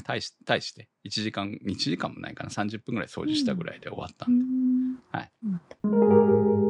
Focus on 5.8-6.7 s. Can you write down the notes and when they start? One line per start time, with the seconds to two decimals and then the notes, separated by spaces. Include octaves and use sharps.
5.84 G#3
5.93 A#4
6.02 G#4
6.08 G#2 G4 A#4
6.31 G#2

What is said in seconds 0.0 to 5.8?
対し、対して、1時間、1時間もないかな、30分ぐらい掃除したぐらいで終わったんで、うんはい。